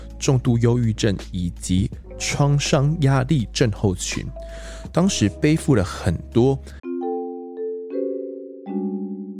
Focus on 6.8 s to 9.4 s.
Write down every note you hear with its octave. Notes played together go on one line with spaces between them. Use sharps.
C4 F4
A4 G5
A4
C#4 F#4 G4 B4 C5
G3 G#3 C#4 D4 F#4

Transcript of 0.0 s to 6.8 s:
重度忧郁症以及创伤压力症候群。当时背负了很多